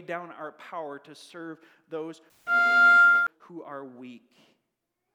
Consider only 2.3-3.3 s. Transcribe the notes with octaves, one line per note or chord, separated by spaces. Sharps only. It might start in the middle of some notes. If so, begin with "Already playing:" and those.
F5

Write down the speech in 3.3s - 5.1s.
who are weak.